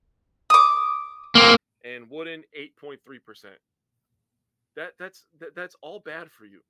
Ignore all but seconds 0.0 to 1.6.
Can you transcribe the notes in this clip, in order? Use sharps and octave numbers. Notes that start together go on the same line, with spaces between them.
D6 D#6
A#3 C4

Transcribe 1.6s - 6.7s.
and Wooden, 8.3%. That that's that, that's all bad for you.